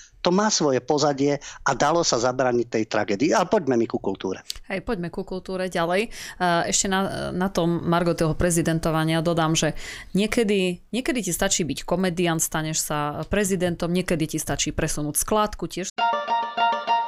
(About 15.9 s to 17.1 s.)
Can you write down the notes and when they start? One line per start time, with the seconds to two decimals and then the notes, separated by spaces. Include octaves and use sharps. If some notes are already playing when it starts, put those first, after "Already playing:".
15.98 F5 A#5
16.13 D5
16.28 F5 A#5
16.42 D5
16.57 F5 A#5
16.72 D5
16.87 F5 A#5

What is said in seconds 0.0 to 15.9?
to má svoje pozadie a dalo sa zabraniť tej tragédii. Ale poďme mi ku kultúre. Hej, poďme ku kultúre ďalej. Ešte na, na tom Margo toho prezidentovania dodám, že niekedy, niekedy ti stačí byť komediant, staneš sa prezidentom, niekedy ti stačí presunúť skladku, tiež